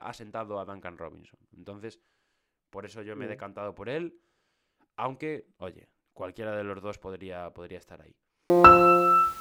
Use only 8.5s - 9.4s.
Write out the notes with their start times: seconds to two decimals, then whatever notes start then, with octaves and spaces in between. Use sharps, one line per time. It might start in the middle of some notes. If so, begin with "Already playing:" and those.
Already playing: F3
8.64 E6